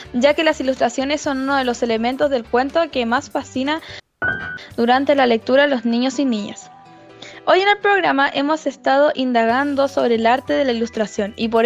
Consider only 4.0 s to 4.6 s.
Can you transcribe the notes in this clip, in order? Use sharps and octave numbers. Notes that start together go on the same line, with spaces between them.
F#6
G6